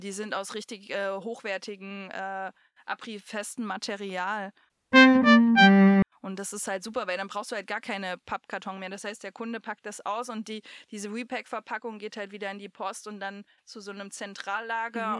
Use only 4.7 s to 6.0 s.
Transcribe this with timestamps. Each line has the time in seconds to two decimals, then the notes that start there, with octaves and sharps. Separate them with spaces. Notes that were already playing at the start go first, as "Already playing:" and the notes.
4.93 C4 C5
5.25 A#3 D5
5.57 G3 G5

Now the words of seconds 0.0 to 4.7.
Die sind aus richtig äh, hochwertigen, äh, abriebfesten Material.